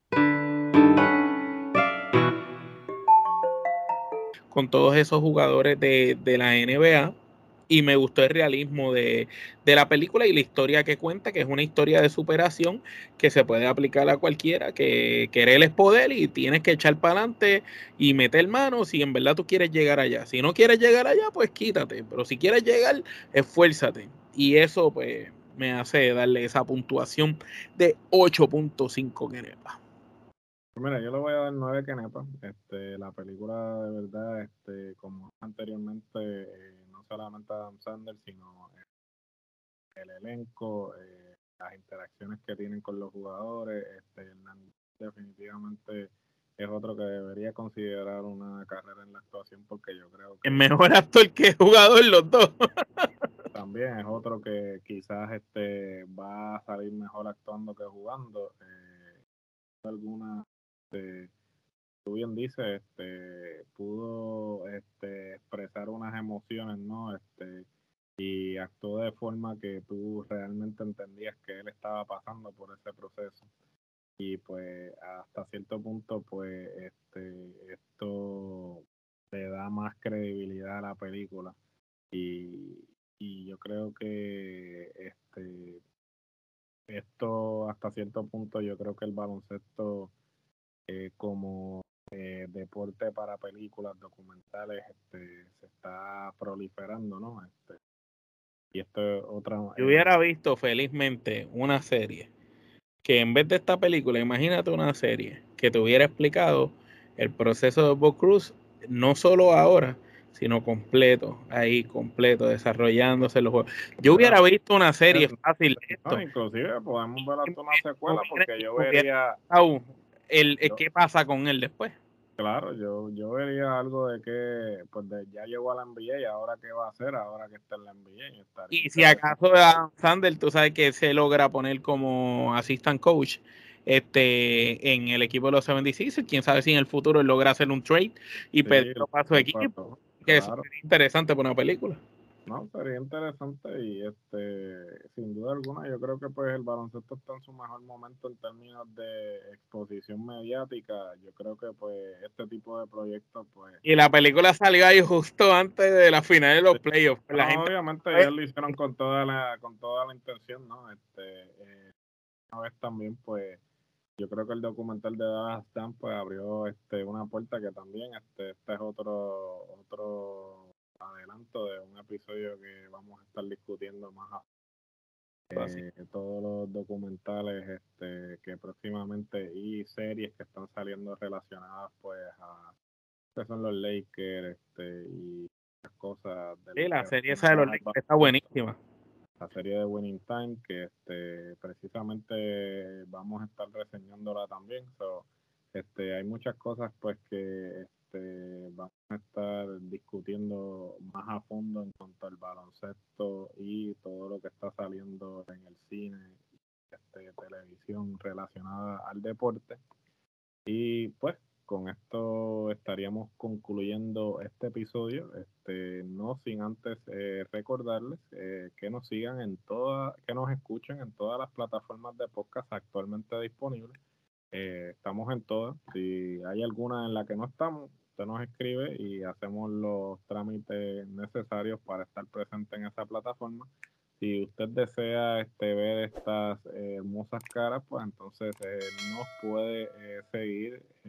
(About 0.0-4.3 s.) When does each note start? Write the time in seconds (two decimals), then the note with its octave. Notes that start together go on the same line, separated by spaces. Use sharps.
0.12 D3 B4
0.74 G2 D#3 A4
0.97 C#4 B4 F#5
1.75 D5 E5 F5
2.13 B2 E3 F#4
2.89 G4
3.08 A5
3.25 C#6
3.43 C5
3.65 F5
3.89 A#5
4.12 A4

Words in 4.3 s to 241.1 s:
con todos esos jugadores de, de la NBA y me gustó el realismo de, la película y la historia que cuenta, que es una historia de superación que se puede aplicar a cualquiera, que querer es poder y tienes que echar para adelante y meter manos si en verdad tú quieres llegar allá. Si no quieres llegar allá, pues quítate, pero si quieres llegar, esfuérzate. Y eso pues me hace darle esa puntuación de 8.5 quenepa. Mira, yo le voy a dar 9 quenepa. Este, la película de verdad, este, como anteriormente... Eh, solamente Adam Sandler, sino eh, el elenco, eh, las interacciones que tienen con los jugadores. Este, definitivamente es otro que debería considerar una carrera en la actuación porque yo creo que... Es mejor actor que jugador los dos. también es otro que quizás este va a salir mejor actuando que jugando. Eh, alguna... Este, tú bien dices, este, pudo este, expresar unas emociones, ¿no? Este, y actuó de forma que tú realmente entendías que él estaba pasando por ese proceso. Y pues hasta cierto punto, pues este, esto le da más credibilidad a la película. Y, y yo creo que este esto hasta cierto punto yo creo que el baloncesto eh, como eh, deporte para películas, documentales, este, se está proliferando, ¿no? Este, y esto es otra... Yo hubiera visto felizmente una serie que en vez de esta película, imagínate una serie que te hubiera explicado el proceso de Bob Cruz, no solo ahora, sino completo, ahí completo, desarrollándose los juegos. Yo hubiera visto una serie fácil. Esto. inclusive podemos ver hasta una secuela porque yo vería el, qué pasa con él después. Claro, yo, yo vería algo de que pues ya llegó a la NBA y ahora qué va a hacer ahora que está en la NBA. Y si acaso a Sander, tú sabes que se logra poner como assistant coach este en el equipo de los 76, quién sabe si en el futuro él logra hacer un trade y pedir paso de equipo. Que es interesante para una película. No, sería interesante y este sin duda alguna yo creo que pues el baloncesto está en su mejor momento en términos de exposición mediática. Yo creo que pues este tipo de proyectos pues y la película salió ahí justo antes de la final de los playoffs. Pues, obviamente ellos lo hicieron con toda la con toda la intención, ¿no? Este eh, una vez también pues yo creo que el documental de Dallas Stan pues abrió este una puerta que también este este es otro otro adelanto de un episodio que vamos a estar discutiendo más eh, todos los documentales este, que próximamente y series que están saliendo relacionadas pues a que son los Lakers este, y las cosas de sí, la serie esa de los Lakers está buenísima. la serie de Winning Time que este precisamente vamos a estar reseñándola también so, este hay muchas cosas pues que este, vamos a estar discutiendo más a fondo en cuanto al baloncesto y todo lo que está saliendo en el cine y este, televisión relacionada al deporte. Y pues con esto estaríamos concluyendo este episodio, este, no sin antes eh, recordarles eh, que nos sigan en todas, que nos escuchen en todas las plataformas de podcast actualmente disponibles. Eh, estamos en todas. Si hay alguna en la que no estamos, nos escribe y hacemos los trámites necesarios para estar presente en esa plataforma. Si usted desea este, ver estas eh, hermosas caras, pues entonces eh, nos puede eh, seguir,